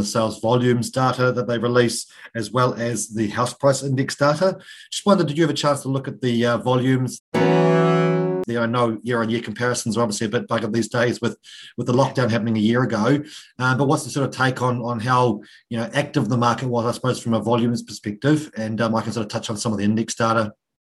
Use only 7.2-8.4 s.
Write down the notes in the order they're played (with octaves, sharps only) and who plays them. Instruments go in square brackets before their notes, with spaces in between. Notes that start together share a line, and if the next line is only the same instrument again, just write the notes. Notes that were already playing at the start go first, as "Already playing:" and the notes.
[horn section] E3 [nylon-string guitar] F#3 B3 C#4